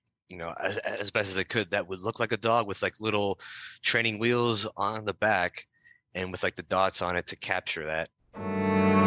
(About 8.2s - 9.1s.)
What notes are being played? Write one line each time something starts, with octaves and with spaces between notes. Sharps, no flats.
G2 D#3 F#3 A3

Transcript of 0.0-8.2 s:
you know, as, as best as they could, that would look like a dog with like little training wheels on the back and with like the dots on it to capture that.